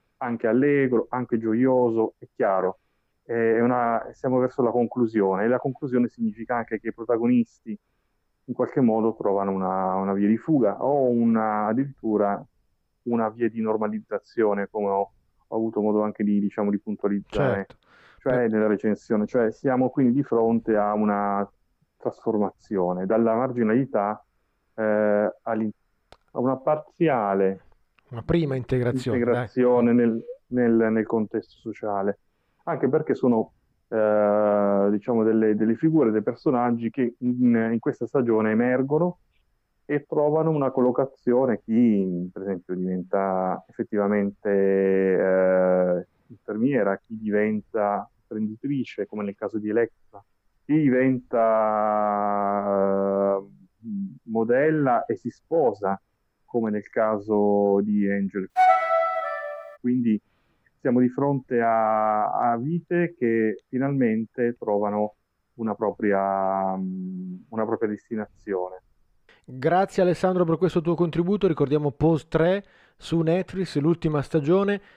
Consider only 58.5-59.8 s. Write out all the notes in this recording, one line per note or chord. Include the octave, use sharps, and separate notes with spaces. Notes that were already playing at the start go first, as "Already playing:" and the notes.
F#5
E5
E5
E5
D5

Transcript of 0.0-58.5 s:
anche allegro, anche gioioso, è chiaro. È una, siamo verso la conclusione e la conclusione significa anche che i protagonisti in qualche modo trovano una, una via di fuga o una, addirittura una via di normalizzazione, come ho, ho avuto modo anche di, diciamo, di puntualizzare certo. Cioè, nella recensione. Cioè, siamo quindi di fronte a una trasformazione dalla marginalità eh, a una parziale una prima integrazione, integrazione nel, nel, nel, contesto sociale, anche perché sono eh, diciamo delle, delle, figure, dei personaggi che in, in, questa stagione emergono e trovano una collocazione. Chi, per esempio, diventa effettivamente eh, infermiera, chi diventa imprenditrice, come nel caso di Electra, chi diventa eh, modella e si sposa, come nel caso di Angel.